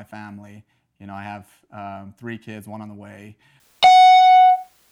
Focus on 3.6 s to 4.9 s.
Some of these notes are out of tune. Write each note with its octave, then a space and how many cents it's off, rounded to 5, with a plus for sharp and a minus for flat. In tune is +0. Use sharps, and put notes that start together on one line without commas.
F#5 +0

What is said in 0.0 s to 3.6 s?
family. You know, I have um, three kids, one on the way.